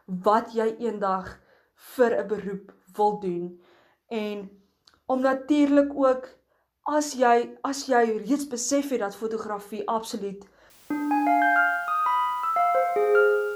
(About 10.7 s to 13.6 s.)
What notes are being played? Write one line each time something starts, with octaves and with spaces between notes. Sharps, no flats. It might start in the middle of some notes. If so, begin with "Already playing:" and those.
D4
G#5
F5
G6
F6
D#6
B5
E6
F5
C5
G#4
F6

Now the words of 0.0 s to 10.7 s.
wat jy eendag vir 'n beroep wil doen. En om natuurlik ook as jy as jy reeds besef het dat fotografie absoluut